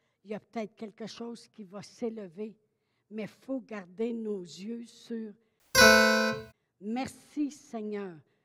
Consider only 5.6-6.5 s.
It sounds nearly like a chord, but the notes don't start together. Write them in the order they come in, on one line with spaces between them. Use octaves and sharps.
C5 B4 A3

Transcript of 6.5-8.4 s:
Merci Seigneur